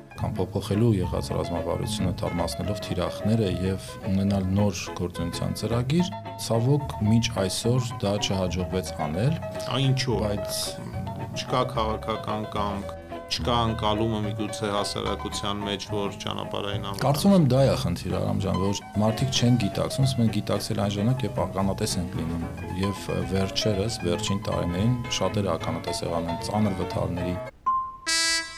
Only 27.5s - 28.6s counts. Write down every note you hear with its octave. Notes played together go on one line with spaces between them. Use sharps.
C6
E4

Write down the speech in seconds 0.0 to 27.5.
կամ փոփոխելու եղած ռազմավարությունը թարմացնելով թիրախները եւ ունենալ նոր գործունեության ծրագիր, ցավոք միջ այսօր դա չհաջողվեց անել։ Այնչու, բայց չկա քաղաքական կամք չկա անկալումը միգուցե հասարակության մեջ, որ ճանապարհային անվտանգ։ Կարծում եմ դա է խնդիրը, Արամ ջան, որ մարդիկ չեն գիտակցում, մենք գիտակցել այն ժամանակ, երբ ականատես ենք լինում եւ վերջերս, վերջին տարիներին շատերը ականատես եղան են ծանր վթարների